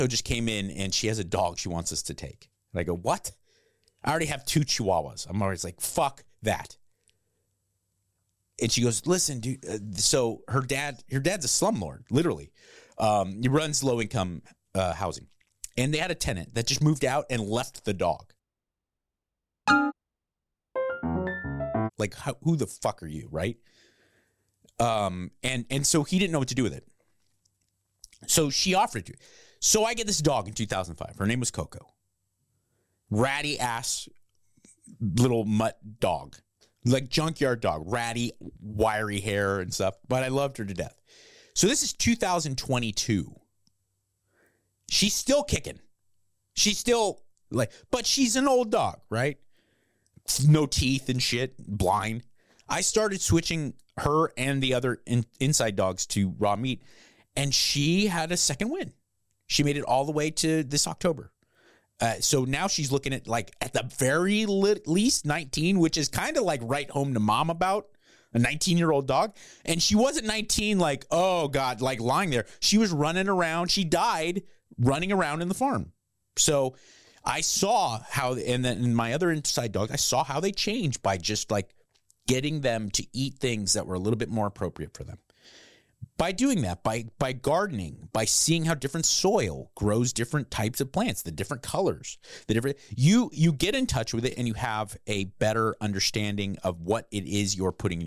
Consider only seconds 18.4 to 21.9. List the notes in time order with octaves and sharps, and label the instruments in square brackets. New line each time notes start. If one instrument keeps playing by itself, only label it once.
[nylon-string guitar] C4 D4 [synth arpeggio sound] G#5 D#6 F6
[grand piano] C5
F6
E2
F#3
A6
C#2
E5
A2